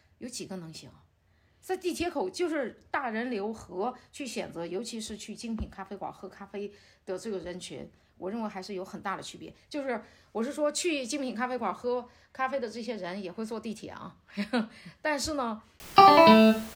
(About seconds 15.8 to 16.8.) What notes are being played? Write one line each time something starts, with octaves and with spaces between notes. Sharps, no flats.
G4
D4
E4
A3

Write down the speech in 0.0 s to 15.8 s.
有几个能行？在地铁口就是大人流和去选择，尤其是去精品咖啡馆喝咖啡的这个人群，我认为还是有很大的区别。就是我是说，去精品咖啡馆喝咖啡的这些人也会坐地铁啊，但是呢，